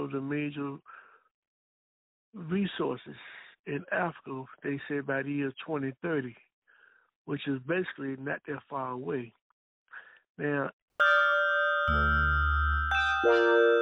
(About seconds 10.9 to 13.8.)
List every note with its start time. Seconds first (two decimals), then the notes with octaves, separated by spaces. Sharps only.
11.00 D5 D#6 F6 G6
11.88 D2 E6
12.91 G5 D#6 G6 E7
13.23 F4 A#4 D5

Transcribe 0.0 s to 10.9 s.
of the major resources in Africa, they say by the year 2030, which is basically not that far away. Now,